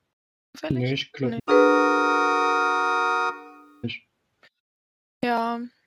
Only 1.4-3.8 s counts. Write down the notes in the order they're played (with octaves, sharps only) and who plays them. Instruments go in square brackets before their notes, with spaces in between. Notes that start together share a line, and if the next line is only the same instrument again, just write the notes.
[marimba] D4 G#4 B4 [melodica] F#4 A#4 D#6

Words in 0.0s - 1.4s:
Zufällig? Nee, ich glaube nee.